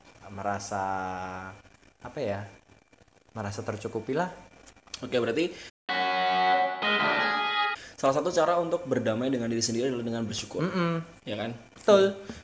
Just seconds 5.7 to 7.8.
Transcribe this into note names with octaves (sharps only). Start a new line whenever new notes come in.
C#4 F#4 B6
G#3 F6 A#6 D#7
D2 D4 B6
G#4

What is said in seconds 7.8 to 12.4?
salah satu cara untuk berdamai dengan diri sendiri adalah dengan bersyukur. Ya kan? betul